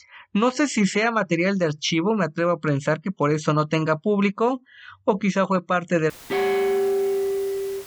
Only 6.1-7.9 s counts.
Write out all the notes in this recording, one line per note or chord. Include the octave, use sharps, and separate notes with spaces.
G4 C#5 F#5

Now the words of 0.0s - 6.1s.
No sé si sea material de archivo, me atrevo a pensar que por eso no tenga público, o quizá fue parte de